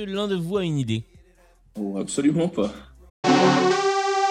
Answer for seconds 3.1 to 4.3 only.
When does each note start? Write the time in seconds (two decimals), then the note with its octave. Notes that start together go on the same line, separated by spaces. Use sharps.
3.24 D3 F#3 C4 F#4
3.70 G4